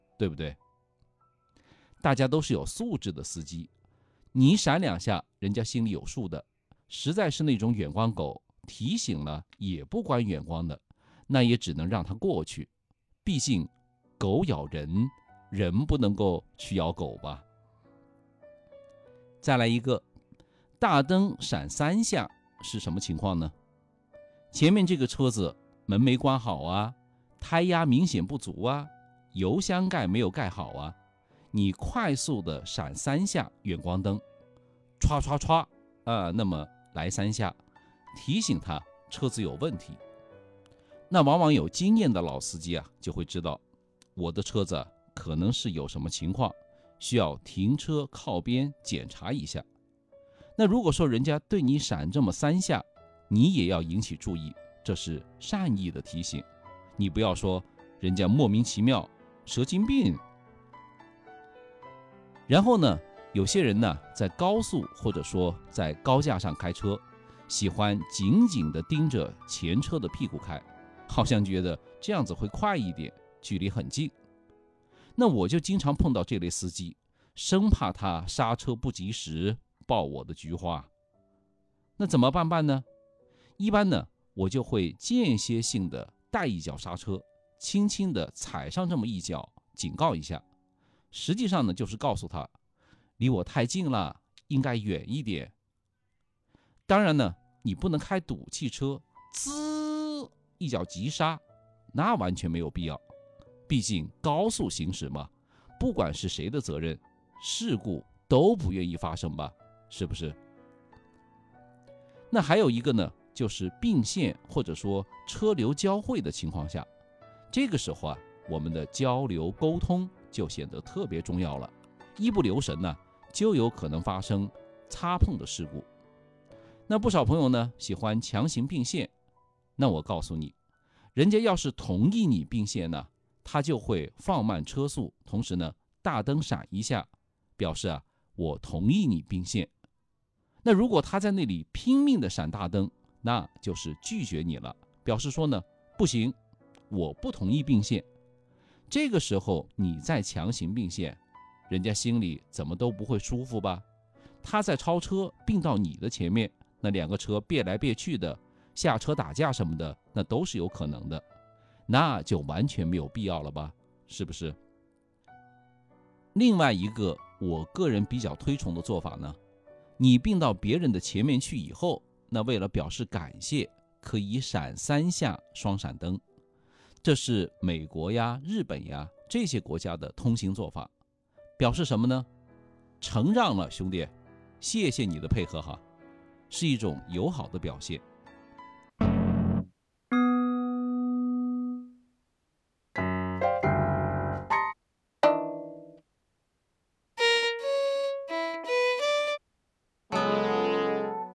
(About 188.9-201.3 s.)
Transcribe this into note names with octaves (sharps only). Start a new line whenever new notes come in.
F1 F#2 A3
B3 D#6
F#2 B6
C5 D5 F5 G5
F#1 D2 G3 G5 C7
A5 A#5 C6 D#6 A#6 C#7
D#3 E3 D4
A#4
C#5
E4
B4
D5
C#2 F#3 G#3 B3 A4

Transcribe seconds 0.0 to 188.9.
对不对？大家都是有素质的司机。你闪两下，人家心里有数的。实在是那种远光狗，提醒了也不关远光的，那也只能让它过去。毕竟，狗咬人，人不能够去咬狗吧。再来一个，大灯闪三下是什么情况呢？前面这个车子门没关好啊，胎压明显不足啊，油箱盖没有盖好啊。你快速的闪三下远光灯，唰唰唰，啊，那么来三下，提醒他车子有问题。那往往有经验的老司机啊，就会知道我的车子可能是有什么情况，需要停车靠边检查一下。那如果说人家对你闪这么三下，你也要引起注意，这是善意的提醒，你不要说人家莫名其妙蛇精病。然后呢，有些人呢在高速或者说在高架上开车，喜欢紧紧地盯着前车的屁股开，好像觉得这样子会快一点，距离很近。那我就经常碰到这类司机，生怕他刹车不及时爆我的菊花。那怎么办办呢？一般呢，我就会间歇性的带一脚刹车，轻轻的踩上这么一脚，警告一下。实际上呢，就是告诉他，离我太近了，应该远一点。当然呢，你不能开赌汽车，滋一脚急刹，那完全没有必要。毕竟高速行驶嘛，不管是谁的责任，事故都不愿意发生吧？是不是？那还有一个呢，就是并线或者说车流交汇的情况下，这个时候啊，我们的交流沟通。就显得特别重要了，一不留神呢，就有可能发生擦碰的事故。那不少朋友呢喜欢强行并线，那我告诉你，人家要是同意你并线呢，他就会放慢车速，同时呢大灯闪一下，表示啊我同意你并线。那如果他在那里拼命的闪大灯，那就是拒绝你了，表示说呢不行，我不同意并线。这个时候你再强行并线，人家心里怎么都不会舒服吧？他在超车并到你的前面，那两个车别来别去的，下车打架什么的，那都是有可能的，那就完全没有必要了吧？是不是？另外一个我个人比较推崇的做法呢，你并到别人的前面去以后，那为了表示感谢，可以闪三下双闪灯。这是美国呀、日本呀这些国家的通行做法，表示什么呢？承让了，兄弟，谢谢你的配合哈。是一种友好的表现。